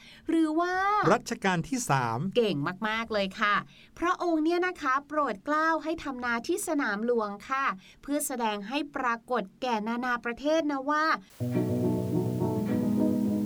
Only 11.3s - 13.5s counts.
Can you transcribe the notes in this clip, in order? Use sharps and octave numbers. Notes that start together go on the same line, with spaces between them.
B2
F#3 A3 D#4
B2
F#3 A3 D#4
B2
F#3 A3 D#4
B2
F#3 A3 D#4
G#3
B3 D#4
G#3
B3 D#4
G#3
B3 D#4